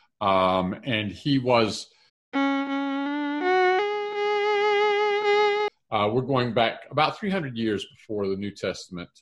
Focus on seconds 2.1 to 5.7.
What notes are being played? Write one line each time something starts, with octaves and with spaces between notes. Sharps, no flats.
C#4
C#4
D4
F#4
G#4
G#4
G#4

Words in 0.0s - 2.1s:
um, and he was.